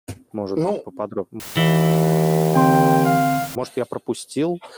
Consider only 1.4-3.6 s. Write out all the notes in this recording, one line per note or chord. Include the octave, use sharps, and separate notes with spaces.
D#2 E3
D3 C4 G5 C6
F5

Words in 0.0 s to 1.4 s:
Может, ну, поподробнее.